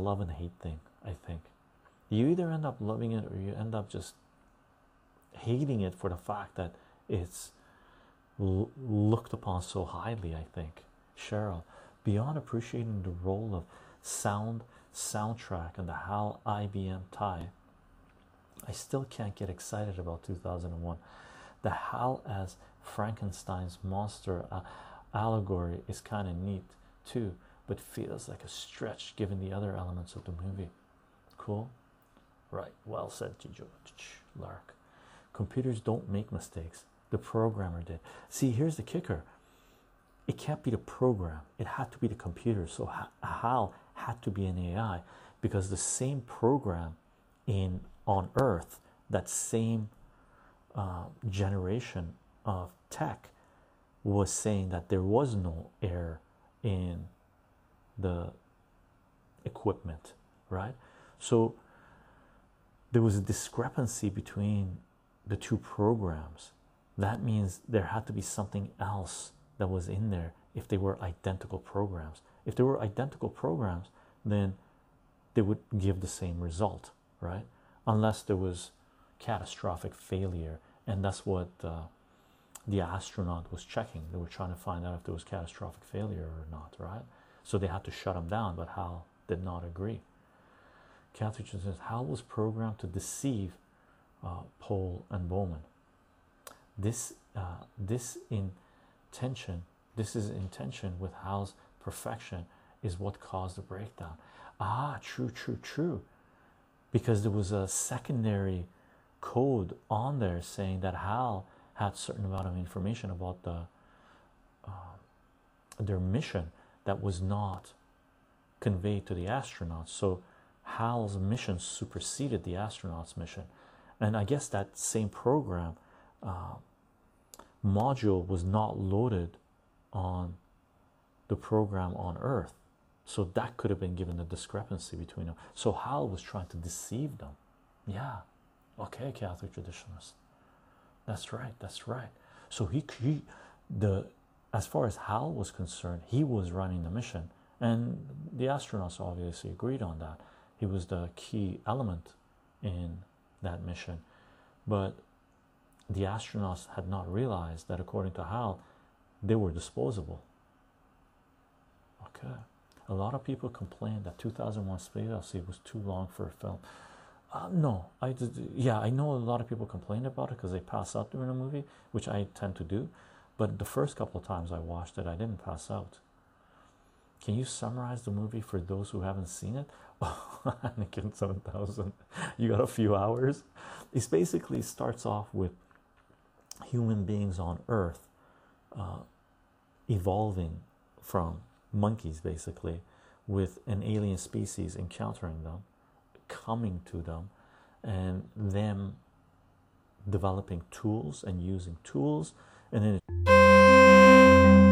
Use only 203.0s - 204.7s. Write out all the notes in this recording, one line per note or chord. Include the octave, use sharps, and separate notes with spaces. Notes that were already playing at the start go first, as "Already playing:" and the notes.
F2
G3 C5
G3
C4
G3
C4
F2
G3